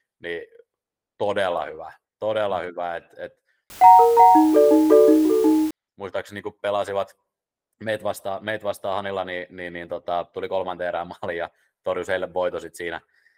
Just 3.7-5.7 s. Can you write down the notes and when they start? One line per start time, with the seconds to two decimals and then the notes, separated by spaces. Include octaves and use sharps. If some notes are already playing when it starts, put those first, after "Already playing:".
3.81 F#5 A#5
3.99 A#4
4.17 F#5 A#5
4.35 D#4
4.53 F#4 A4 D5
4.71 D#4
4.90 F#4 A4 D5
5.08 D#4
5.25 F#4 A4
5.44 D#4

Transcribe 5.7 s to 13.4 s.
muistaakseni niin pelasivat meitä vastaan, meit vastaan Hanilla, niin, niin, niin tota, tuli kolmanteen erään maali ja torjui heille voito sit siinä,